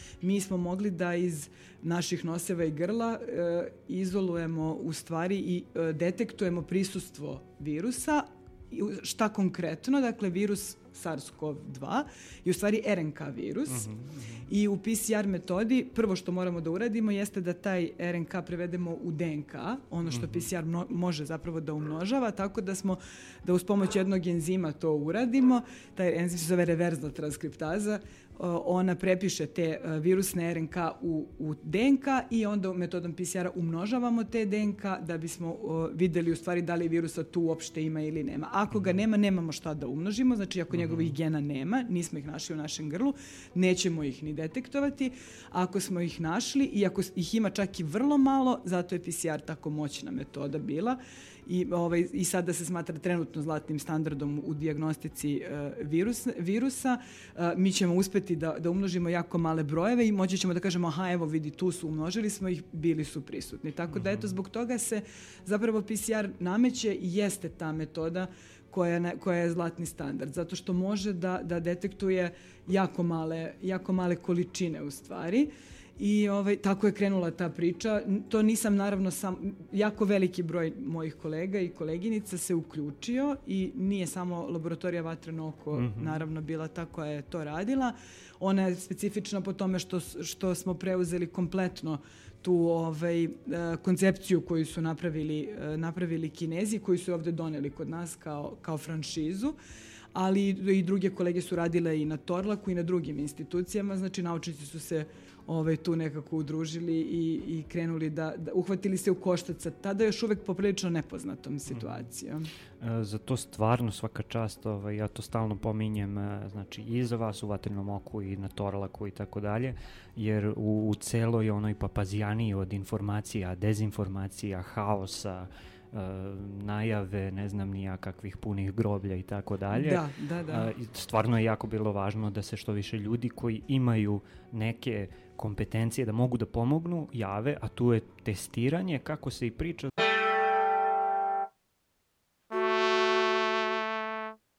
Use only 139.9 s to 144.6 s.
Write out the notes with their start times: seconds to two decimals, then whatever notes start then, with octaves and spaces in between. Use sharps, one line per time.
139.98 G3 A3
142.53 A3 F#4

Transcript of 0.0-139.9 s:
mi smo mogli da iz naših noseva i grla e, izolujemo u stvari i e, detektujemo prisustvo virusa, šta konkretno, dakle virus SARS-CoV-2 i u stvari RNK virus uh -huh. i u PCR metodi prvo što moramo da uradimo jeste da taj RNK prevedemo u DNK, ono što uh -huh. PCR mno, može zapravo da umnožava, tako da smo da uz pomoć jednog enzima to uradimo, taj enzim se zove reverzna transkriptaza, ona prepiše te virusne RNK u, u DNK i onda metodom PCR-a umnožavamo te DNK da bismo videli u stvari da li virusa tu uopšte ima ili nema. Ako ga nema, nemamo šta da umnožimo, znači ako njegovih gena nema, nismo ih našli u našem grlu, nećemo ih ni detektovati. Ako smo ih našli i ako ih ima čak i vrlo malo, zato je PCR tako moćna metoda bila i, ovaj, i sada se smatra trenutno zlatnim standardom u diagnostici uh, virus, virusa. Uh, mi ćemo uspeti da, da umnožimo jako male brojeve i moći ćemo da kažemo aha evo vidi tu su umnožili smo ih, bili su prisutni. Tako da eto mhm. zbog toga se zapravo PCR nameće i jeste ta metoda koja, ne, koja je zlatni standard, zato što može da, da detektuje jako male, jako male količine u stvari I ovaj, tako je krenula ta priča. To nisam naravno sam, jako veliki broj mojih kolega i koleginica se uključio i nije samo laboratorija Vatreno oko mm -hmm. naravno bila ta koja je to radila. Ona je specifična po tome što, što smo preuzeli kompletno tu ovaj, e, koncepciju koju su napravili, e, napravili kinezi, koji su ovde doneli kod nas kao, kao franšizu ali i druge kolege su radile i na Torlaku i na drugim institucijama, znači naučnici su se ovaj, tu nekako udružili i, i krenuli da, da uhvatili se u koštaca, tada još uvek poprilično nepoznatom situacijom. E, za to stvarno svaka čast, ovaj, ja to stalno pominjem, e, znači i za vas u Vatrenom oku i na Torlaku i tako dalje, jer u, u celoj onoj papazijaniji od informacija, dezinformacija, haosa, uh, najave, ne znam nija kakvih punih groblja i tako dalje. Da, da, da. Uh, stvarno je jako bilo važno da se što više ljudi koji imaju neke kompetencije da mogu da pomognu, jave, a tu je testiranje, kako se i priča